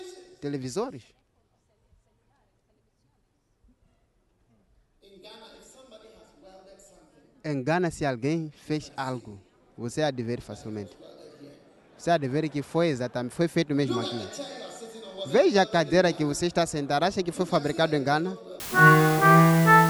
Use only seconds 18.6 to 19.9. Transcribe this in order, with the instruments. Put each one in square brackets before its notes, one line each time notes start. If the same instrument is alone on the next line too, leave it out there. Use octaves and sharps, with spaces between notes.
[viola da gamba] D#3 [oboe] F#4
[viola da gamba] E3 [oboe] G4
[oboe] A4